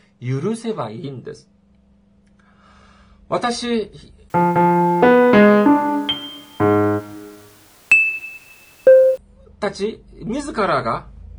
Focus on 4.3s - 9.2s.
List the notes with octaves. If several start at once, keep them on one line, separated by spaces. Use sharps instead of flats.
F3
F3
B3
G#3
D4
G7
G#2
E7
C5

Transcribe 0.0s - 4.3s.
許せばいいんです。私